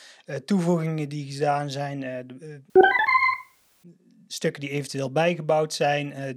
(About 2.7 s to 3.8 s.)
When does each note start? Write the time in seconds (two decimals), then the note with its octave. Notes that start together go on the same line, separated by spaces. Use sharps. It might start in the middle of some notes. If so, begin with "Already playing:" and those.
2.75 F#4
2.83 G5
2.91 B5
2.99 A5
3.07 C6